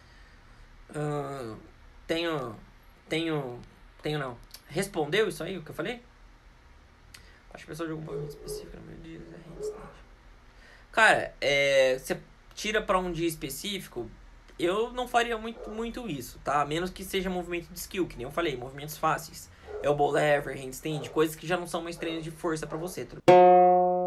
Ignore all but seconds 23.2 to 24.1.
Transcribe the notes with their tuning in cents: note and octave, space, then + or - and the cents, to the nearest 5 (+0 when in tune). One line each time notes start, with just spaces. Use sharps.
F#3 -45 C#6 +0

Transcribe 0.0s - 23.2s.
Uh, tenho. Tenho. Tenho não. Respondeu isso aí o que eu falei? Acho que a pessoa jogou um pouquinho específico no meu dia, é handstand. Cara, é, você tira para um dia específico, eu não faria muito, muito isso, tá? A menos que seja movimento de skill, que nem eu falei, movimentos fáceis. Elbow lever, handstand, coisas que já não são mais treinos de força para você, tudo